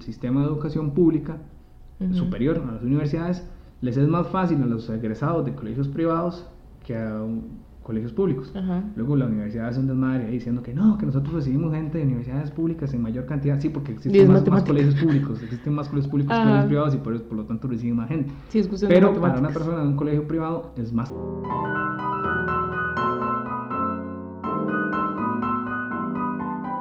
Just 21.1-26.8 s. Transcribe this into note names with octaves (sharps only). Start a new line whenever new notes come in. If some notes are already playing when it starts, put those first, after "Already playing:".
Already playing: E2 B2 G3 C4
B5
C3 D#3 G3 A5 C6
F#6
C6 E6
B5 D#6
E6
E2 B2 F#3 D#6 F#6
C6 E6
D#6 F#6
B2 A3 C4 C6 E6
C6 E6
B5 D#6
F#2 F#3 A3 C4 C6 E6
G2 D#3 A3 C4 C6 E6
D#6 F#6
C6 E6
A2 F#3 B3 B5 D#6
C6 E6
D#6 F#6
G2 E3 B3 C6 E6
B5 D#6
A5 C6
C4 G5 B5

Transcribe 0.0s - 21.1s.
sistema de educación pública superior, a las universidades, les es más fácil a los egresados de colegios privados que a colegios públicos. Ajá. Luego la universidad hace un desmadre diciendo que no, que nosotros recibimos gente de universidades públicas en mayor cantidad. Sí, porque existen más, más colegios públicos, existen más colegios públicos que Ajá. colegios privados y por, eso- por lo tanto reciben más gente. Sí, Pero para una persona de un colegio privado es más